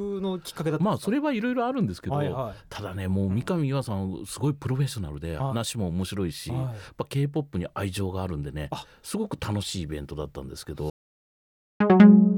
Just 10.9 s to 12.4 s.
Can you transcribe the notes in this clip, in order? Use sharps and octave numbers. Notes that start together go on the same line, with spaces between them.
G#3
F#3
G#3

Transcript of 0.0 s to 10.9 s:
画のきっかけだったんまあそれはいろいろあるんですけど、はいはい。ただねもう三上優愛さんすごいプロフェッショナルではい。話も面白いし、はい。やっぱ k p o p に愛情があるんでねあ。すごく楽しいイベントだったんですけど。